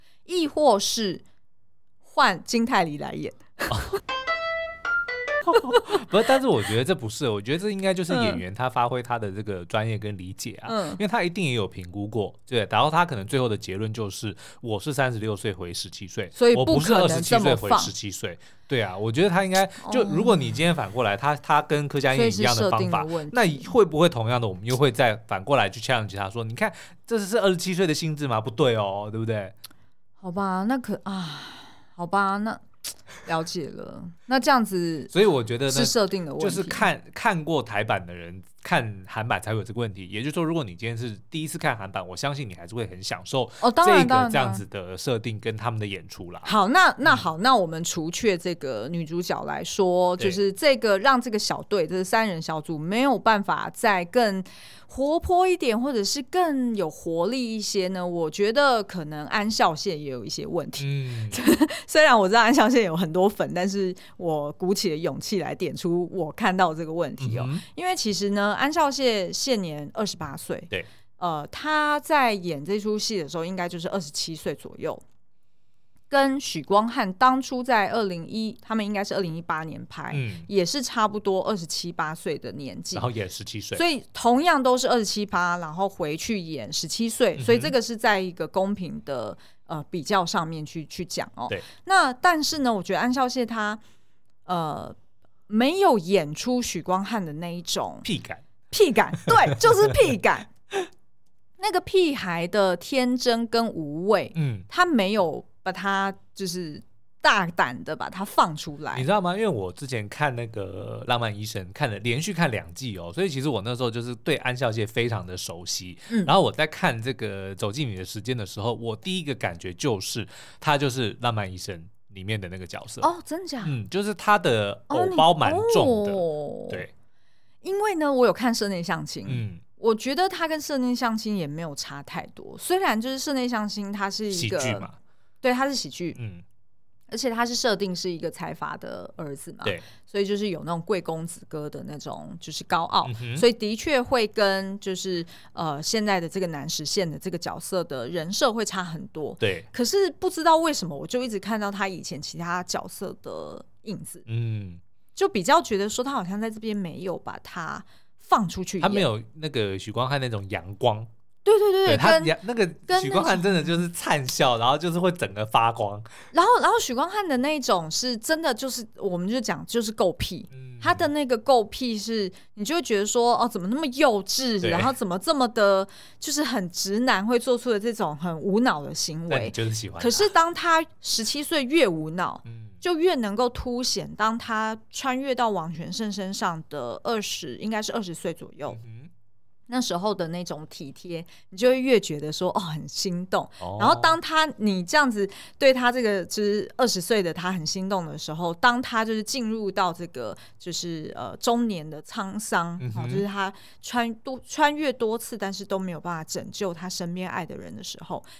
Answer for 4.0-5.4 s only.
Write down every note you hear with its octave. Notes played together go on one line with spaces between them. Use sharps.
C5
E5
F6
B4
D5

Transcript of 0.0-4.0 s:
亦或是换金泰梨来演。